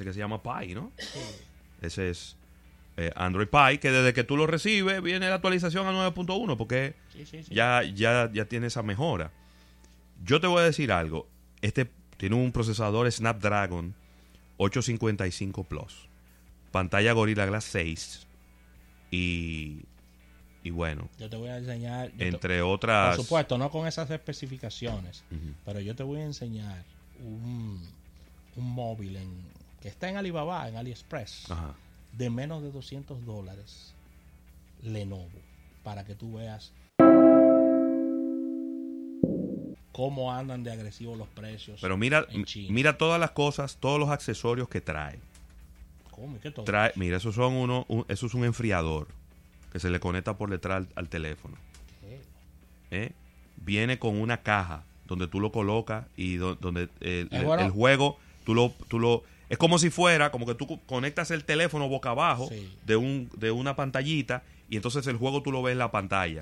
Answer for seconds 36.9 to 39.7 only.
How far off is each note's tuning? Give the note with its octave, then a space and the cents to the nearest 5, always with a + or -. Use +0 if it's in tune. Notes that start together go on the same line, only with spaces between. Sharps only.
C4 +30 E4 -15 F#5 +25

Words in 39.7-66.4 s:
cómo andan de agresivos los precios. Pero mira, en China. mira todas las cosas, todos los accesorios que trae. ¿Cómo? ¿Y qué todo? trae mira, esos son uno, un- eso es un enfriador que se le conecta por detrás al, al teléfono. ¿Qué? ¿eh? Viene con una caja donde tú lo colocas y do- donde el, Es el- bueno. el juego tú lo, tú lo es como si fuera como que tú co- conectas el teléfono boca abajo Sí. de un de una pantallita y entonces el juego tú lo ves en la pantalla.